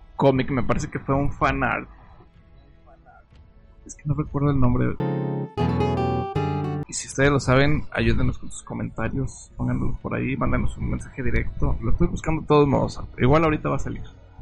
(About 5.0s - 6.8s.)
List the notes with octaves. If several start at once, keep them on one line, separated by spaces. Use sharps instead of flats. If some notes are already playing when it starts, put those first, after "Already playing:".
Already playing: C#3 F3 G#3 C4 D#4 A4
E2 B2 F#3 A3 C#4 G#4
A4
G#4
G4
F#2 D3 G3 G#4
F#4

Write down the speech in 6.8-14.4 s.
Y si ustedes lo saben, ayúdenos con sus comentarios. Pónganlos por ahí, mándanos un mensaje directo. Lo estoy buscando de todos modos. Igual ahorita va a salir.